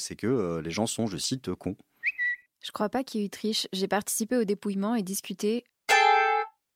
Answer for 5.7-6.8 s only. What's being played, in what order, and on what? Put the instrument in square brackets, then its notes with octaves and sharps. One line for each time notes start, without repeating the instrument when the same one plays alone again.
[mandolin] G#4 A4 G5 A5